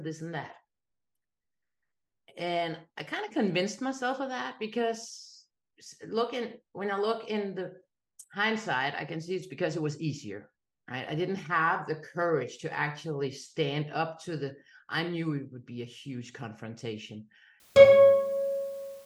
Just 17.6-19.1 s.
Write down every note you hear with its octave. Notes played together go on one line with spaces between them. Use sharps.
C#5